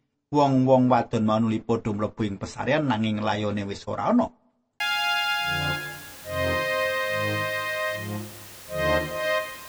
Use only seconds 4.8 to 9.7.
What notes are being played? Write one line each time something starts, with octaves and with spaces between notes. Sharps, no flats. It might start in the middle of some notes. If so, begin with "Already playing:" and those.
Already playing: F5 G#5
F2 D3 F3
F2 C3 D#3 C5 D#5
G#2 D#3
G#2 F3
D#2 D3 F3 C5 D#5
C5 D#5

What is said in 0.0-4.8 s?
Wong-wong wadon mau nuli padha mlebu ing pesarian nanging layone wis ora ana.